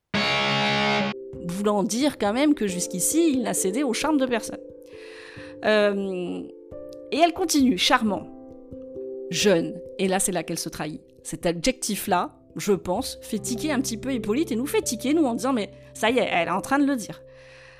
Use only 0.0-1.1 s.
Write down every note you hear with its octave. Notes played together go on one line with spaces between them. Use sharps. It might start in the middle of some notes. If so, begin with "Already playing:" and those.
G#3 C#5